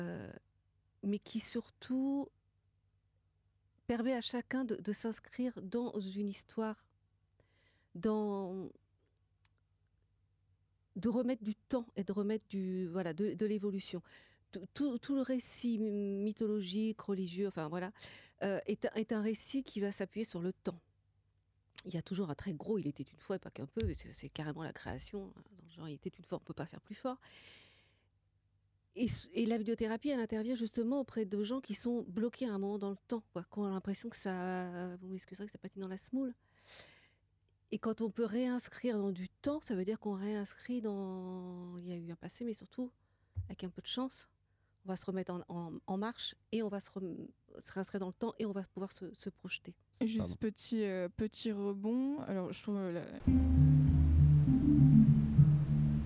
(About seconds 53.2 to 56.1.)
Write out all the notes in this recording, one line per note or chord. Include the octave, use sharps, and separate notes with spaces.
D#2 C4
D3
D#2
D3
D2 C4
D4
D3 C4
A3
D2 D#3
D3 D#3
D2